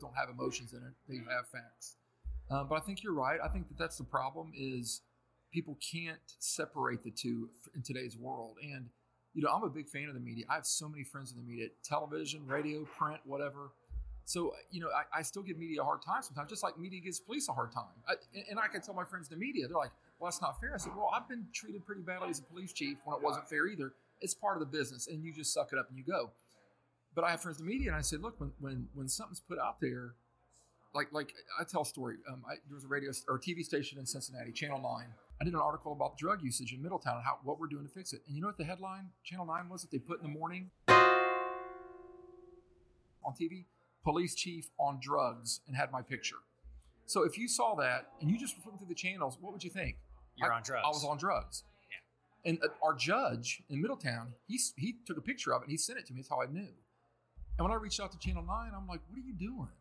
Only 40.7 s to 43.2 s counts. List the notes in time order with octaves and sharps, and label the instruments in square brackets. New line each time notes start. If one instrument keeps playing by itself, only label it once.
[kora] F4 F#4 C5 D#5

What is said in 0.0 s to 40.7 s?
don't have emotions in it. They have facts. Um, but I think you're right. I think that that's the problem is people can't separate the two in today's world. And you know, I'm a big fan of the media. I have so many friends in the media, television, radio, print, whatever. So, you know, I, I, still give media a hard time sometimes, just like media gives police a hard time. I, and I can tell my friends in the media, they're like, well, that's not fair. I said, well, I've been treated pretty badly as a police chief when it wasn't fair either. It's part of the business, and you just suck it up and you go. But I have friends in the media, and I said, look, when when when something's put out there, like like I tell a story. Um, I, there was a radio or a TV station in Cincinnati, Channel Nine. I did an article about drug usage in Middletown and how what we're doing to fix it. And you know what the headline Channel Nine was that they put in the morning